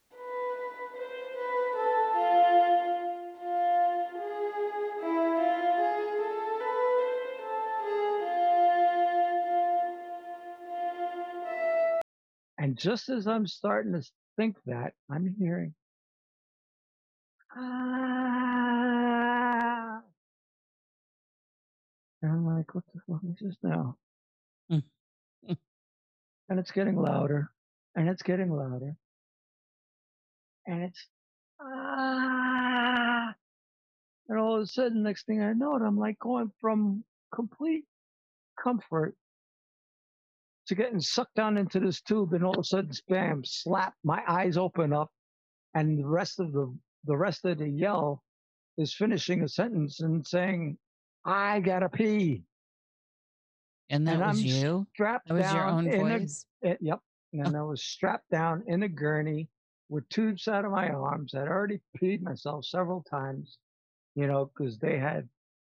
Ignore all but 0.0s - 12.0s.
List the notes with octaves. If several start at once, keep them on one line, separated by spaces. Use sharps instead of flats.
B4
C5
B4
A4
F4
F4
G#4
E4
F4
G#4
A4
B4
C5
A4
G#4
F4
F4
F4
F4
E5